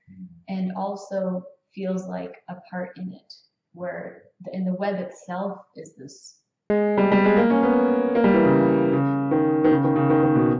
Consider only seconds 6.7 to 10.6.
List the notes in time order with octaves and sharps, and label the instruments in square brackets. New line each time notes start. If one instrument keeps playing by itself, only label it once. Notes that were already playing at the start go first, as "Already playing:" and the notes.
Already playing: [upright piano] G#3
G3
G3
G#3
A#3
C#4
B3
A#3
G3
E3
C#3
C#3
D#3
D#3
C#3
D#3
C#3
D#3
D#3
B2